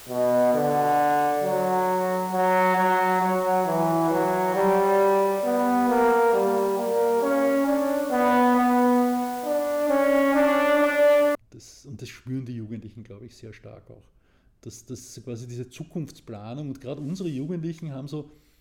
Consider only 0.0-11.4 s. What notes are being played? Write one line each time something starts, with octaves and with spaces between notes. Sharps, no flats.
B2
D3
F#3
F#3
F#3
F#3
E3
F#3
G3
B3
A#3
G3
A#3
C#4
D4
B3
B3
D4
C#4
D4
D4